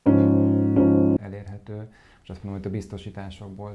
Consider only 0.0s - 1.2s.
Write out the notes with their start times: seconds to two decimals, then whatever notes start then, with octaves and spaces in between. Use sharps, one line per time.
0.06 G#2 F3 C#4
0.76 G#2 F3 C#4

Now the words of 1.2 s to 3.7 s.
elérhető, és azt mondom, hogy a biztosításokból,